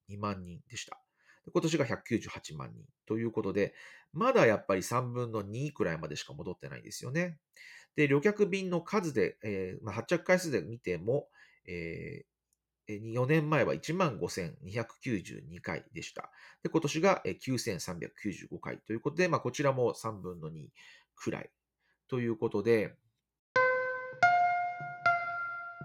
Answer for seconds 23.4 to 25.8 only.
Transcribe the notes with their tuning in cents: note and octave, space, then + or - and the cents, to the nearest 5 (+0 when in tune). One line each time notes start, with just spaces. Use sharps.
C5 -40
F5 +25
F5 -15